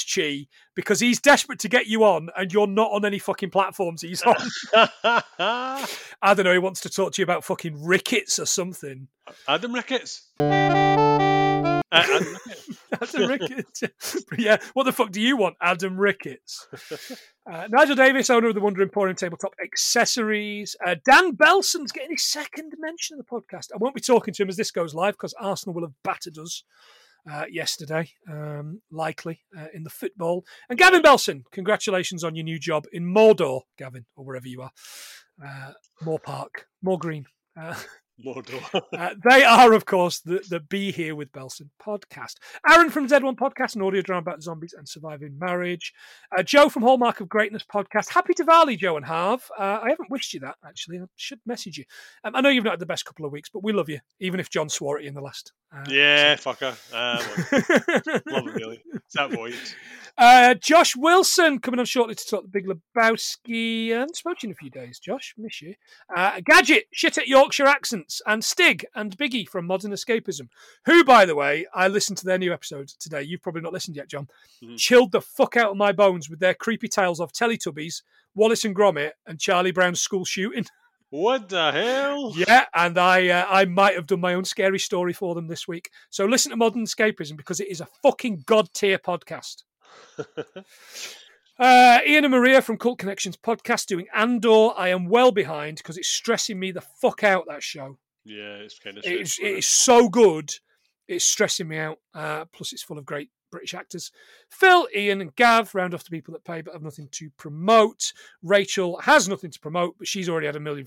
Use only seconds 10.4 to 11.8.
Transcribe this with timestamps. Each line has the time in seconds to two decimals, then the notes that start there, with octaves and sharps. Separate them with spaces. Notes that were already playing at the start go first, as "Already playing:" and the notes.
Already playing: D3
10.51 G4
10.69 F4
10.74 G4
10.97 A4
11.19 G4
11.64 F4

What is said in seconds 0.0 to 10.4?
chi because he's desperate to get you on, and you're not on any fucking platforms he's on. I don't know. He wants to talk to you about fucking rickets or something. Adam Ricketts.